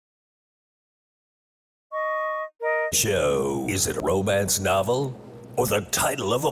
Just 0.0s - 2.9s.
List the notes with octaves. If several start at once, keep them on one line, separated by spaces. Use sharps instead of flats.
D#5 C#6
A#4 D#5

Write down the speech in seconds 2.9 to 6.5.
Show. Is it a romance novel or the title of a